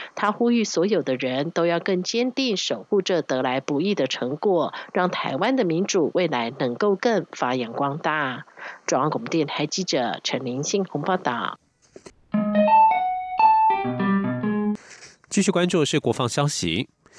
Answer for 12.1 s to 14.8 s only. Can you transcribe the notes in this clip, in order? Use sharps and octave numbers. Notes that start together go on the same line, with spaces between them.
G#3
D#5
A5
F#5
A5
G4
B2
G3
B2
G#3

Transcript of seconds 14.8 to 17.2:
继续关注是国防消息。